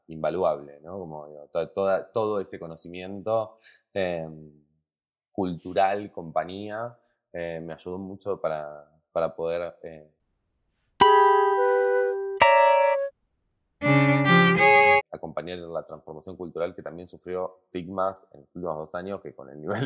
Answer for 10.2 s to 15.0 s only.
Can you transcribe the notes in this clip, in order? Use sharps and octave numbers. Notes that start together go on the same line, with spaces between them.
G4 G#4 B5
B4
C#5 D5 E5 A#5
C#3 D4
F3 G4
G#4 C#5